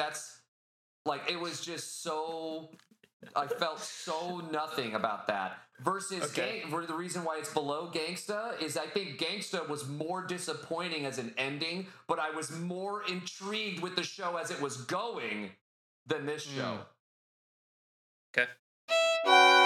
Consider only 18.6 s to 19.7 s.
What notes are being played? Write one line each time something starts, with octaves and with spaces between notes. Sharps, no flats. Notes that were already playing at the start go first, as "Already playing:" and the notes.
E5
C#4 F#4 B4 F#5 G5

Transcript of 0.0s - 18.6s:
that's like it was just so. I felt so nothing about that. Versus Okay. gang, where the reason why it's below Gangsta is I think Gangsta was more disappointing as an ending, but I was more intrigued with the show as it was going than this show. Okay.